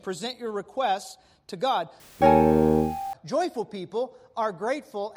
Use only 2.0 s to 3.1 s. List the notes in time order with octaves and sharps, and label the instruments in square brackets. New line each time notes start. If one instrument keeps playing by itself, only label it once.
[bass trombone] D#2 [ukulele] A4 A#4 C#5 [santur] G5 G#5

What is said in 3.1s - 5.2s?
Joyful people are grateful